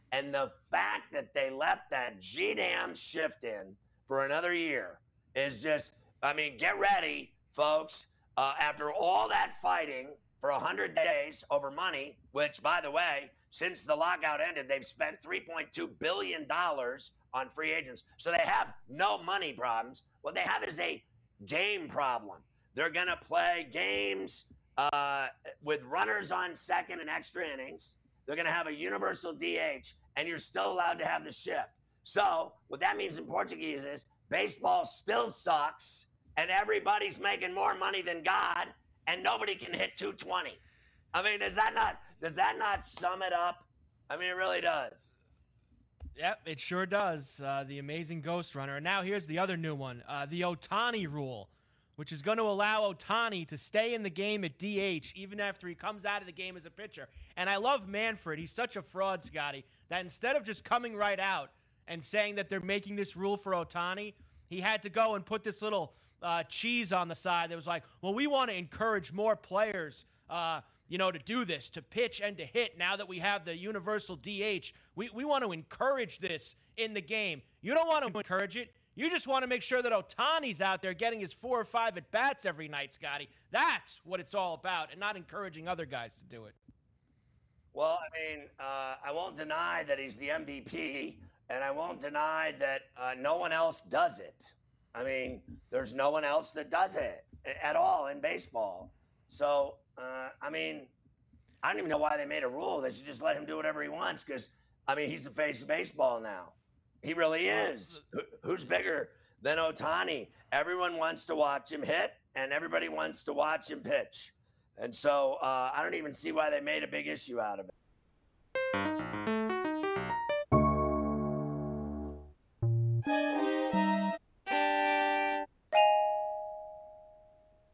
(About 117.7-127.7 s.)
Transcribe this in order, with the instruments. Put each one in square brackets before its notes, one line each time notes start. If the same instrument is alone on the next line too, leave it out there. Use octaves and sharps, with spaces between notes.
[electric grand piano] C5
G2
D#4
A#1
G#2
A3
F#4
D#4
G4
B1
A#5
D5
[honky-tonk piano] D2 D#5 C#6
[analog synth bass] A#2
[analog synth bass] D4 [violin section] D5 D#5 G#5
[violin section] D#4 G4 C5
[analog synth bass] G3 [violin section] D#4 E5 A#5
[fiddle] D4 G4
[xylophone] D#5 F5 G#5 D#7 F7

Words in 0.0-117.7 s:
And the fact that they left that G damn shift in for another year is just, I mean, get ready, folks. Uh, after all that fighting for 100 days over money, which, by the way, since the lockout ended, they've spent $3.2 billion on free agents. So they have no money problems. What they have is a game problem. They're going to play games uh, with runners on second and extra innings. They're going to have a universal DH, and you're still allowed to have the shift. So, what that means in Portuguese is baseball still sucks, and everybody's making more money than God, and nobody can hit 220. I mean, is that not does that not sum it up? I mean, it really does. Yep, it sure does. Uh, the amazing Ghost Runner. And now here's the other new one: uh, the Ohtani rule which is going to allow Ohtani to stay in the game at DH even after he comes out of the game as a pitcher. And I love Manfred. He's such a fraud, Scotty, that instead of just coming right out and saying that they're making this rule for Ohtani, he had to go and put this little uh, cheese on the side that was like, well, we want to encourage more players. Uh, you know, to do this, to pitch and to hit now that we have the universal DH. We, we want to encourage this in the game. You don't want to encourage it. You just want to make sure that Ohtani's out there getting his four or five at bats every night, Scotty. That's what it's all about, and not encouraging other guys to do it. Well, I mean, uh, I won't deny that he's the MVP, and I won't deny that uh, no one else does it. I mean, there's no one else that does it at all in baseball. So, uh, I mean, I don't even know why they made a rule. They should just let him do whatever he wants because, I mean, he's the face of baseball now. He really is. Who's bigger than Ohtani? Everyone wants to watch him hit, and everybody wants to watch him pitch. And so uh, I don't even see why they made a big issue out of